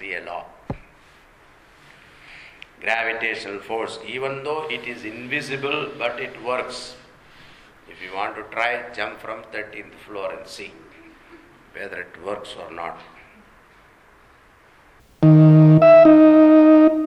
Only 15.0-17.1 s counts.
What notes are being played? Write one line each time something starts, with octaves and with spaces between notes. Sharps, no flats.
D#3
E5
D#4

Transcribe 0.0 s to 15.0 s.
be a law. Gravitational force, even though it is invisible, but it works. If you want to try, jump from 13th floor and see whether it works or not.